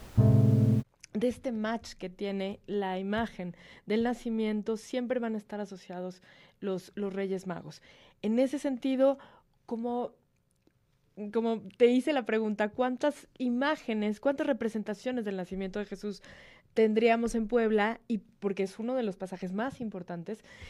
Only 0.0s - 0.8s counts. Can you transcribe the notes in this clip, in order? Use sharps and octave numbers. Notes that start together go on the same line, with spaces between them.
A2 C3 G#3 A3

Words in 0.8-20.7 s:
de este match que tiene la imagen del nacimiento, siempre van a estar asociados los, los Reyes Magos. En ese sentido, como, como te hice la pregunta, ¿cuántas imágenes, cuántas representaciones del nacimiento de Jesús tendríamos en Puebla? Y porque es uno de los pasajes más importantes.